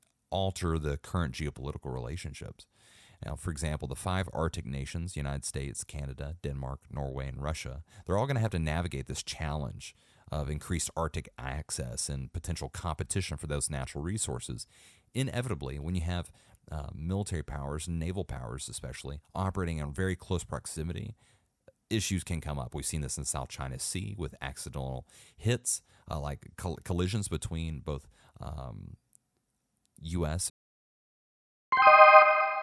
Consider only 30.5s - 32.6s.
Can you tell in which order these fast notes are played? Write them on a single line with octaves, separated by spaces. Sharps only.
C6 G5 D#6 D#5